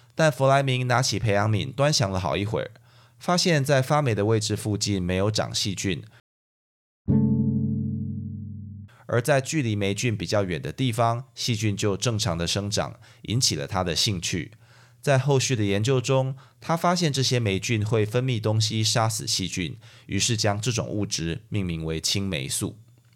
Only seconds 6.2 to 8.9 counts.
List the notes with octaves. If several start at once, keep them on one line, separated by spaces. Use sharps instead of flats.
G2 C#3 G#3 A3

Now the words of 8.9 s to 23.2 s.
而在距离霉菌比较远的地方，细菌就正常的生长，引起了他的兴趣。在后续的研究中，他发现这些霉菌会分泌东西杀死细菌，于是将这种物质命名为青霉素。